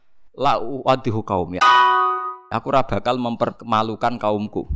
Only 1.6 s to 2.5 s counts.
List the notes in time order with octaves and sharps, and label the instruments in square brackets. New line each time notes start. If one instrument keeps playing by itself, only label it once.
[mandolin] F#4 B5 D#6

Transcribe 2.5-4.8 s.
Aku ora bakal mempermalukan kaumku.